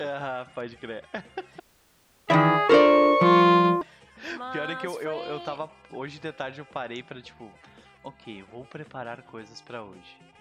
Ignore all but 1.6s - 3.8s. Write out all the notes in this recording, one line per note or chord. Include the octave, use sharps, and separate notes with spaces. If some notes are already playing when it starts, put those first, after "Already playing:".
D#3 E3 G#4 D5 E5
D4 F4 A4 A#4 C5 D5 C#6
F3 G3 F4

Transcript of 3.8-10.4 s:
Mas Pior é que eu, eu, eu foi- tava. Hoje de tarde eu parei pra, tipo, ok, vou preparar coisas pra hoje.